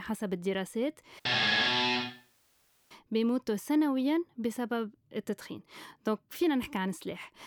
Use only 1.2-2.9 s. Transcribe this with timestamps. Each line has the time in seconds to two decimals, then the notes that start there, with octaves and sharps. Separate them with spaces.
1.26 B2
1.34 A2
1.43 G#2
1.52 A2
1.61 B2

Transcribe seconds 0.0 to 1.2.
حسب الدراسات